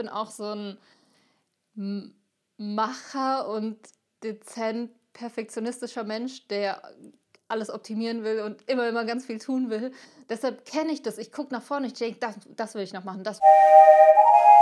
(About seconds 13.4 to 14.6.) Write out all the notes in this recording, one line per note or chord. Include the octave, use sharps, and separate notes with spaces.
D#5 G5
G#5
A#5
F5 G#5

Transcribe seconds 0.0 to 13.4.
bin auch so ein Macher und dezent perfektionistischer Mensch, der alles optimieren will und immer, immer ganz viel tun will. Deshalb kenne ich das. Ich gucke nach vorne, ich denke, das, das will ich noch machen, das